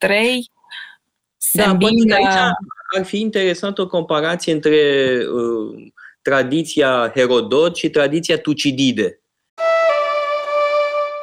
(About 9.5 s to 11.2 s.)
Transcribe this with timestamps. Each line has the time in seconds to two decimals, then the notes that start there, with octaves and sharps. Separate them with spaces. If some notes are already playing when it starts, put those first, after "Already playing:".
9.60 E5
9.90 D5
10.47 D5